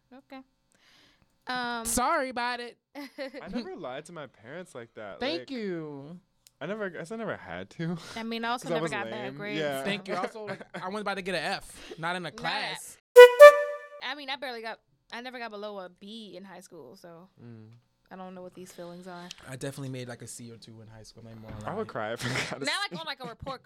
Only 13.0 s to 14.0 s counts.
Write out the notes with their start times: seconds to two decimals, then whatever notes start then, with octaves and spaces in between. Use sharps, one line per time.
13.16 B4
13.40 D5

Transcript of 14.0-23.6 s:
I mean, I barely got. I never got below a B in high school, so Mm. I don't know what these feelings are. I definitely made like a C or two in high school. I'm more I would cry if I got a Not like on like a report